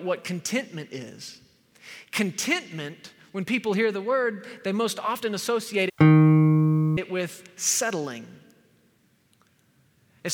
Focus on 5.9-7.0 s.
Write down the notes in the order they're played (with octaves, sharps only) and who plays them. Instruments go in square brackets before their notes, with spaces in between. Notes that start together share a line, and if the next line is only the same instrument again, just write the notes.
[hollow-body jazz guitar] D#3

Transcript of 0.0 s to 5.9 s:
what contentment is. Contentment, when people hear the word, they most often associate